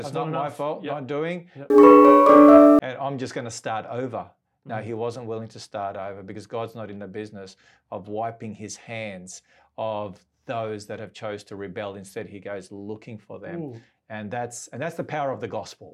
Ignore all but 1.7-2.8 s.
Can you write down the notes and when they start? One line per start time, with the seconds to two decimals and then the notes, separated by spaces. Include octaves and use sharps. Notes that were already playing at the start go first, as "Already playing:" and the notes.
Already playing: D4 G#4
1.78 C#6
1.83 B4 B5
2.05 C#5 C#6
2.26 D4 A4 D5 D6
2.48 E5 E6